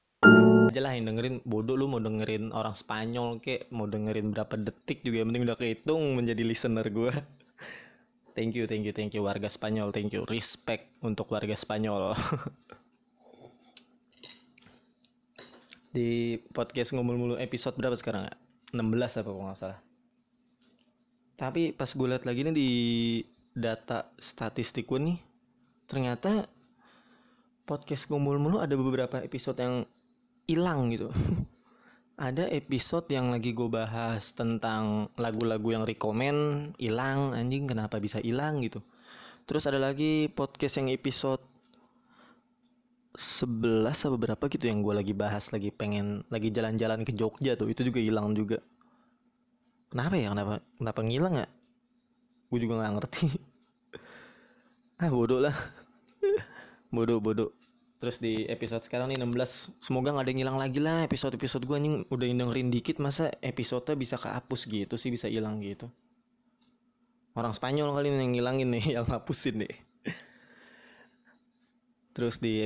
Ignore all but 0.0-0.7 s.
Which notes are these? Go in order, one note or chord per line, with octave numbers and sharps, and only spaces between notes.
A#2 F#3 A3 F6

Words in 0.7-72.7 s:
aja lah yang dengerin. Bodoh lu mau dengerin orang Spanyol kek mau dengerin berapa detik juga. Yang penting udah kehitung menjadi listener gue thank you thank you thank you warga Spanyol. Thank you. Respect untuk warga Spanyol. Di podcast ngomul mulu episode berapa sekarang ya 16 apa kalau nggak salah. Tapi pas gue liat lagi nih di data statistik gue nih ternyata podcast ngomul mulu ada beberapa episode yang hilang gitu. ada episode yang lagi gue bahas tentang lagu-lagu yang rekomen hilang anjing kenapa bisa hilang gitu. Terus ada lagi podcast yang episode 11 atau berapa gitu yang gue lagi bahas lagi pengen lagi jalan-jalan ke Jogja tuh itu juga hilang juga. Kenapa ya kenapa kenapa ngilang ya? Gue juga nggak ngerti. ah bodoh lah bodoh bodoh terus di episode sekarang nih 16 semoga nggak ada yang hilang lagi lah episode episode gue nih udah dengerin dikit masa episode bisa kehapus gitu sih bisa hilang gitu? Orang Spanyol kali ini yang ngilangin nih yang ngapusin deh terus di